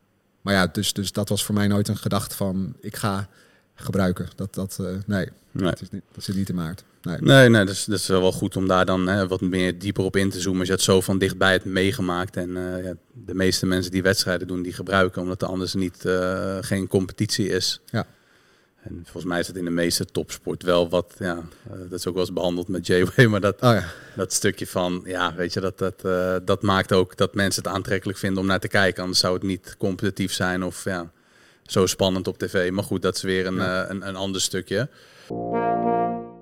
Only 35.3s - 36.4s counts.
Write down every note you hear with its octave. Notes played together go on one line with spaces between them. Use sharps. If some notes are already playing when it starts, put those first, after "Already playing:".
Already playing: A#1 A#2 F3
A#3
A#3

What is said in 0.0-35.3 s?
maar ja, dus, dus dat was voor mij nooit een gedachte van ik ga gebruiken. Dat, dat, eh, nee, Nee. Dat, is niet, dat zit niet in maart. Nee. Nee, nee dat, is, dat is wel goed om daar dan hè, wat meer dieper op in te zoomen. Als je het zo van dichtbij hebt meegemaakt. En eh, ja, de meeste mensen die wedstrijden doen, die gebruiken. Omdat er anders niet, eh, geen competitie is. Ja. En volgens mij is het in de meeste topsport wel wat, ja, eh, dat is ook wel eens behandeld met J-Way. Maar dat, Oh ja, dat stukje van, ja, weet je, dat, dat, eh, dat maakt ook dat mensen het aantrekkelijk vinden om naar te kijken. Anders zou het niet competitief zijn of ja, zo spannend op tv. Maar goed, dat is weer een, Ja. eh, een, een ander stukje.